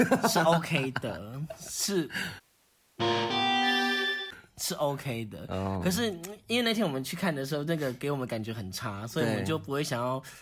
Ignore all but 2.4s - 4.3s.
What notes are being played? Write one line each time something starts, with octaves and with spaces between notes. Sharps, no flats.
A2 F4 A#4
B3 G4
A6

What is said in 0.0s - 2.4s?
是 OK 的， 是